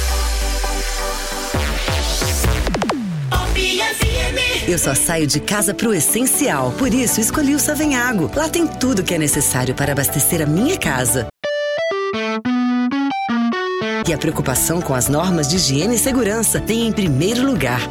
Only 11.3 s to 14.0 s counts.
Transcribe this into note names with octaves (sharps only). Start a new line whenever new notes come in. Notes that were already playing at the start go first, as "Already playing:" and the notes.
D5
E5
G4
A3
B3
C#4
G5
A#3
F#4
A3